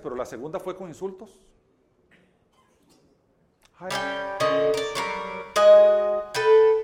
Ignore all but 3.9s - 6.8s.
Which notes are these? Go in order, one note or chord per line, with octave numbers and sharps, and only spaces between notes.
G3 C#4 D5 G5
A#2 D3 C#4 D#5
A#4 D5
F#3 G3 A#4
G#3 F#4 D#5 G#5
A4 B4 G5